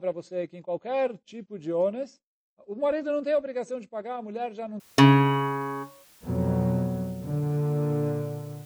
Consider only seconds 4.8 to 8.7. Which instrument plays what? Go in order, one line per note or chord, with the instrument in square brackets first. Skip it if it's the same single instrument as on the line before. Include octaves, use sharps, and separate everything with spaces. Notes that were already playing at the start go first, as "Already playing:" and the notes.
[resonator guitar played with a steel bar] C#3
[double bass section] F2 B2 F#3
A#2 D3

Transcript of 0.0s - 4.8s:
para você que em qualquer tipo de ônus, o marido não tem a obrigação de pagar, a mulher já não